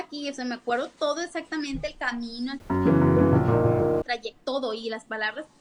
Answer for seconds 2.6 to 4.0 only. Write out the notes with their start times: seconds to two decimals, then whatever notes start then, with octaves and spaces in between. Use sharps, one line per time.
2.70 F#2
2.85 C#3 E3 B3
3.01 F#2
3.16 C#3 E3 B3
3.32 A#1
3.48 A#2 A#3 D#4
3.64 A#1
3.79 A#2 A#3 D#4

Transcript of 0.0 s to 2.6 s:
aquí, o sea, me acuerdo todo exactamente el camino, el